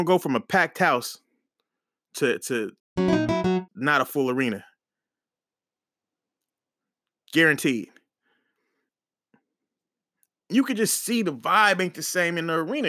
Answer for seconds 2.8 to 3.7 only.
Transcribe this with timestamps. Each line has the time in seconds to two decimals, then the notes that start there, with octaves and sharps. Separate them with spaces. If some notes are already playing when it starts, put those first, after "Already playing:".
2.97 F#3 C#4
3.08 E4
3.13 A#2 D#4
3.29 F#3 E4
3.44 F#3 F#4